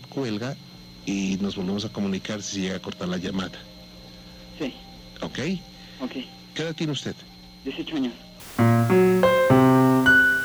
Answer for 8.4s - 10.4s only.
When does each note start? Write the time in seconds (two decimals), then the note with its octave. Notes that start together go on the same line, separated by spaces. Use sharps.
8.59 A#2
8.90 F#3
9.23 C5
9.50 C3
10.06 F#6